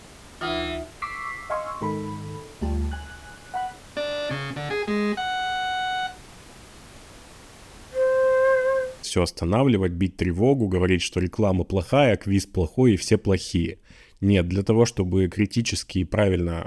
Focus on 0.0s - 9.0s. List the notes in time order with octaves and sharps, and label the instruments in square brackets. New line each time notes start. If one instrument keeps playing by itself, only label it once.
[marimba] D2 D#4 F4 [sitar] E3
[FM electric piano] C#6 D6 E6 B6 C7
D#5 F5 G#5 C6 C#6 E6
G#2 D#3 A4 B5
D2 G3 F4 G4 A5
G#5 F#6
F#5 B5 F#6
[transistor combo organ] D4
C#3
D3
G#4
G#3
F#5
[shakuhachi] C5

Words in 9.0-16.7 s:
все останавливать, бить тревогу, говорить, что реклама плохая, квиз плохой и все плохие. Нет, для того, чтобы критически и правильно